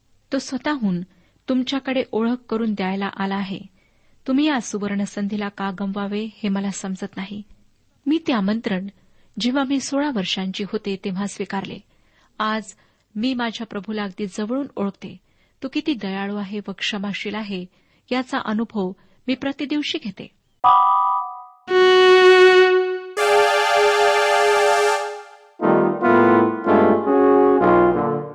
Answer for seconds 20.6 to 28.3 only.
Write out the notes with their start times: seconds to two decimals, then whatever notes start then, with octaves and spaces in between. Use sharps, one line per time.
20.64 F#5 G5 B5 D6 D#6
21.71 F#4
23.17 G#4 D5 F5 G5 A5
25.62 D#3 G3 A3 B3 D#4 F4
26.03 A2 G3 A#3 B3 E4 F4
26.66 G2 G#3 A3 B3 C#4 F4
27.06 C#4 F#4 G#4
27.59 B1 F4
27.93 A#2 D3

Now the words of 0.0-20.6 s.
तो स्वतःहून तुमच्याकडे ओळख करून द्यायला आला आहे. तुम्ही या सुवर्ण संधीला का गमवावे हे मला समजत नाही. मी ते आमंत्रण जेव्हा मी सोळा वर्षांची होते तेव्हा स्वीकारले. आज मी माझ्या प्रभूला अगदी जवळून ओळखते. तो किती दयाळू आहे व क्षमाशील आहे याचा अनुभव मी प्रतिदिवशी घेते.